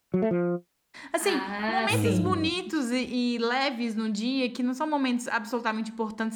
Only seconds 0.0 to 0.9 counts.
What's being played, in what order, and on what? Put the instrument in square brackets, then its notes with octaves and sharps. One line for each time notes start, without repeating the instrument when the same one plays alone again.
[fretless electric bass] F#3
A3
F3